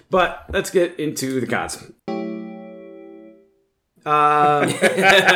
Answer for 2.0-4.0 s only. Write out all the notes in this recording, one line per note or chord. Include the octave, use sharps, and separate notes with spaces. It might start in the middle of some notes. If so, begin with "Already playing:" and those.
F#3 A3 E4 G4 C#5